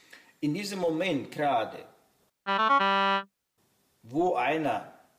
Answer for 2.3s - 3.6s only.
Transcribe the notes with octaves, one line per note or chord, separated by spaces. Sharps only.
G3
A3
C#4
G3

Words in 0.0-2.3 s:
In diesem Moment gerade,